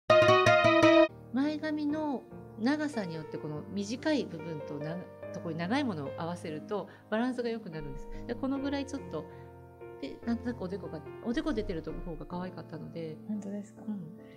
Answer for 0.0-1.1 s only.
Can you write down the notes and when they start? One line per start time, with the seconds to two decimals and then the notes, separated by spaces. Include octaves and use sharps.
0.10 F4 D#5
0.22 F4
0.28 F#4
0.46 F4 D#5
0.64 E4
0.83 E4 D#5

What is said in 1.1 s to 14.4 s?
前髪の長さによってこの短い部分となところに長いものを合わせるとバランスが良くなるんです。でこのぐらいちょっとでなんとなくおでこがおでこ出てると方が可愛かったので、本当ですか、うん、